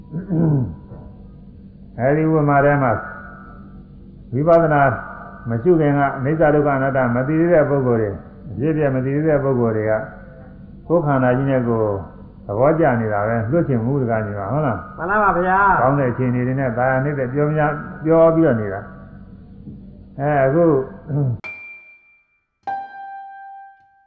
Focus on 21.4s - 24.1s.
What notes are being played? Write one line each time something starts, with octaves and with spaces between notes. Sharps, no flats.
D7
G5